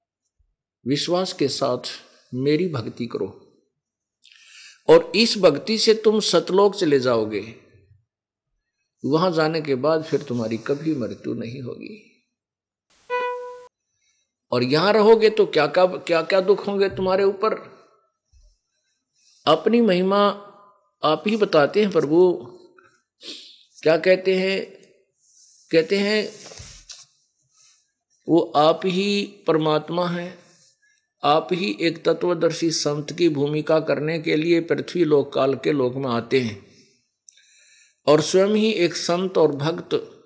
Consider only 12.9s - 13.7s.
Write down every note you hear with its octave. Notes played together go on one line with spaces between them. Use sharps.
B4